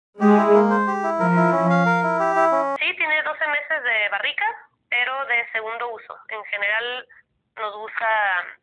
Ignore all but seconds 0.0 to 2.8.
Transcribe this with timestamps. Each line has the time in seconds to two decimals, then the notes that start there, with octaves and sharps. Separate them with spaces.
0.21 G#3 G4
0.37 E4
0.53 A#3
0.70 C5
0.87 G4
1.03 E4
1.20 F3 A#4
1.36 E4
1.52 C#4
1.70 F5
1.86 A#4
2.03 E4
2.19 G4
2.35 E4
2.52 C#4